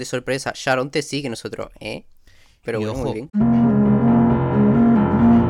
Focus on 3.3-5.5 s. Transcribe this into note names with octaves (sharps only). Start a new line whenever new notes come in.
G#3
F1 A#3
C#3
G#3
F1
A#3
F2
F1
C#3 G#3
F1 A#3
F2 G#3
G#3
A#1 A#3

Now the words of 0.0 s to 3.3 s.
de sorpresa, Sharon te sigue, nosotros, ¿eh? Pero y bueno, ojo, muy bien.